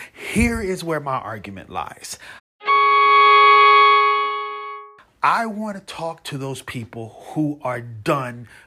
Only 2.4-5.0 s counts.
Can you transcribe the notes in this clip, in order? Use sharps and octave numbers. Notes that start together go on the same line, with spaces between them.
G#4 C#6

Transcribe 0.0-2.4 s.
Here is where my argument lies.